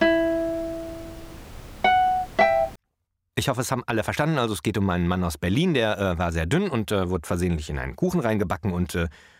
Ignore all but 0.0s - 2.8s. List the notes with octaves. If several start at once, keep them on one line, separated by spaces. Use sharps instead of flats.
E4
F#5
E5 G5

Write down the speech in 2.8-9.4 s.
Ich hoffe, es haben alle verstanden. Also es geht um einen Mann aus Berlin, der äh, war sehr dünn und äh, wurde versehentlich in einen Kuchen reingebacken. Und äh,